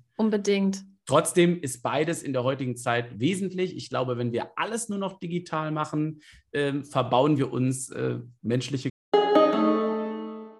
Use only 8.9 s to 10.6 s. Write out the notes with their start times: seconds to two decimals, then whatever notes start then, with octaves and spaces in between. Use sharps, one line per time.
9.13 G#4
9.35 D#4
9.53 A3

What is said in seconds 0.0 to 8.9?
Unbedingt. Trotzdem ist beides in der heutigen Zeit wesentlich. Ich glaube, wenn wir alles nur noch digital machen, äh, verbauen wir uns äh, menschliche